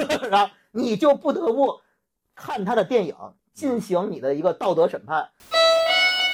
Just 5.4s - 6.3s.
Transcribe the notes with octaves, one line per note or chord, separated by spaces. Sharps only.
E5
F#5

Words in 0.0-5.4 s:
然后你就不得不看他的电影，进行你的一个道德审判。